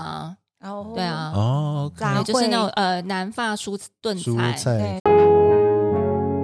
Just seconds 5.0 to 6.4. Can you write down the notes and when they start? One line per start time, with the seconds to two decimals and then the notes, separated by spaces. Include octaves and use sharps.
5.05 F#2 E3 G#3 B3 E4 G#4
5.47 A2 G#3 D#4
5.89 F#2 C#3 F#3 A3 C#4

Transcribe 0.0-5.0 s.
然后对，啊，哦，杂，就是那种呃南法蔬炖蔬菜。